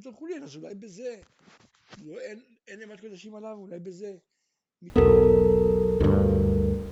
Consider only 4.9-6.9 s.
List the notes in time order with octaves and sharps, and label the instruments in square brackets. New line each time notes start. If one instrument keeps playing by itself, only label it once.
[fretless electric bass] B1 E2 B3 [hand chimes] A4 A#4
[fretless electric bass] D2 G2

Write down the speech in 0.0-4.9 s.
בתור חולין, אז אולי בזה, לא, אין, אין אמת קודשים עליו, אולי בזה, מי